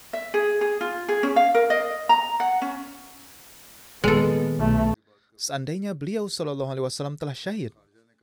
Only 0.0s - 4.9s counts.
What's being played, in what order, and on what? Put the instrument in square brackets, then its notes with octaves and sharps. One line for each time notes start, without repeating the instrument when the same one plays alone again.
[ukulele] E5
G#4
G#4
F4
G#4
C#4
F5
A#4
D#5
A#5
F#5
C#4
[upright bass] A#2 D#3 [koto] G#3 A4 [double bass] B3
[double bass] B1 A3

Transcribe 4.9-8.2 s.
seandainya beliau Shallallahu alaihi wasallam telah syahid,